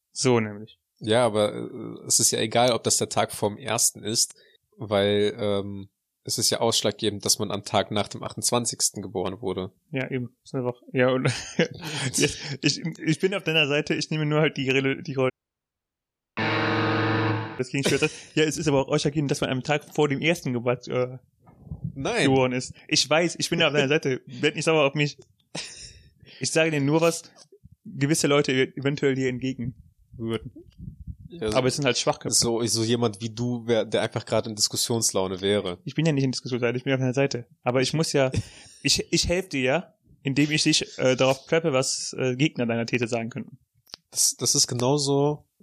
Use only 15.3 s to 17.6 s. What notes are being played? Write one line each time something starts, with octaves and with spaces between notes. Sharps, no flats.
A2 D#3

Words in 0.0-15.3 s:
So nämlich. Ja, aber äh, es ist ja egal, ob das der Tag vorm ersten ist, weil ähm, es ist ja ausschlaggebend, dass man am Tag nach dem 28. geboren wurde. Ja, eben. Ist einfach, ja, und jetzt, ich, ich bin auf deiner Seite, ich nehme nur halt die, Rede- die Rolle